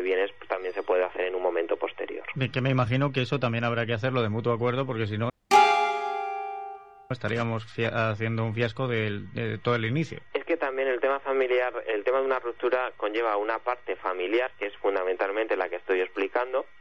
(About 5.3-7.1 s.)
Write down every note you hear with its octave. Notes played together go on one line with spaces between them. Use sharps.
G4 G#4 F5